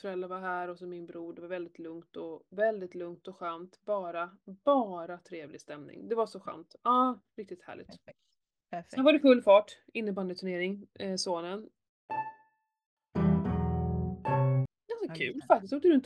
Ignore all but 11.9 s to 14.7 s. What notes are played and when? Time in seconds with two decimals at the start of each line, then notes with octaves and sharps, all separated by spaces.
12.11 A5
13.15 F2 E3 G3
13.44 B1 E2 F#3
14.25 C3 C#5 A5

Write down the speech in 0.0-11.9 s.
föräldrar var här och så min bror. Det var väldigt lugnt och väldigt lugnt och skönt. Bara, bara trevlig stämning. Det var så skönt. Ja, riktigt härligt. Perfekt. Perfekt. Sen var det full fart, innebandyturnering, eh, sonen.